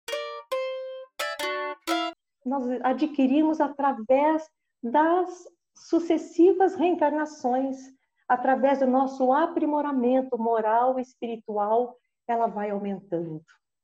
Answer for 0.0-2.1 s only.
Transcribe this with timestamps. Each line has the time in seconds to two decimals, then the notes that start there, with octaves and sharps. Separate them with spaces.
0.08 A#4 D5
0.52 C5
1.19 D5 E5 G#5
1.39 D4 F#4
1.87 E4 E5 F5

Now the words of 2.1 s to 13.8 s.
nós adquirimos através das sucessivas reencarnações, através do nosso aprimoramento moral e espiritual, ela vai aumentando.